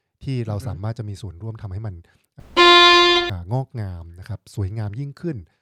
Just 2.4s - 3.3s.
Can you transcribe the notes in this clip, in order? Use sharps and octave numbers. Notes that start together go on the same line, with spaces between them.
F4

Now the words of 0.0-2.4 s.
ที่เราสามารถจะมีส่วนร่วมทำให้มันอา